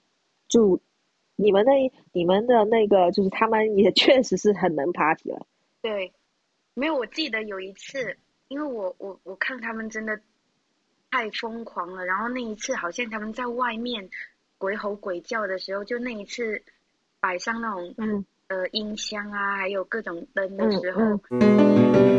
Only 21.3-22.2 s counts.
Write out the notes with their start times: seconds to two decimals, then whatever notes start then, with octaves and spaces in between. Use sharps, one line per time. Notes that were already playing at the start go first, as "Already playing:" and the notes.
Already playing: B2
21.41 G#3
21.58 D4
21.76 B2
21.94 C3 G3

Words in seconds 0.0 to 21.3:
就 你们那、你们的那个，就是他们也确实是很能 party 了。对，没有，我记得有一次，因为我我我看他们真的太疯狂了，然后那一次好像他们在外面鬼吼鬼叫的时候，就那一次摆上那种嗯呃音箱啊，还有各种灯的时候，